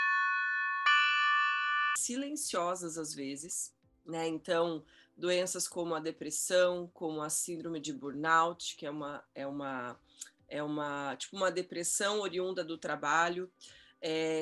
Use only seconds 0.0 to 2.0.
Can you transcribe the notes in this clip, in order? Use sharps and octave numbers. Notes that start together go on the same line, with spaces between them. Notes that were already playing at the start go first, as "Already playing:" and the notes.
Already playing: C#6 F#6 A6
D6 F#6 A6 D7 F#7